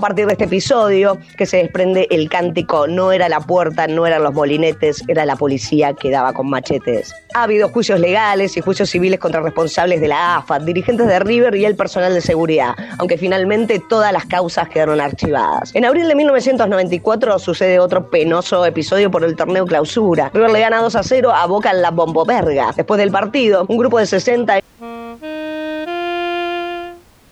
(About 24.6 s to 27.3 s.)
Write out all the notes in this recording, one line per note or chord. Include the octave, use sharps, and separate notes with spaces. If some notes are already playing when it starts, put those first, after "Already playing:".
A#3
D#4
F4